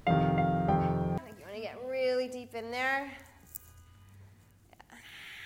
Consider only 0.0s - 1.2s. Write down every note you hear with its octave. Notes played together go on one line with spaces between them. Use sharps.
F2 C3 D#3 F5
F5
F2 C3 D#3 G5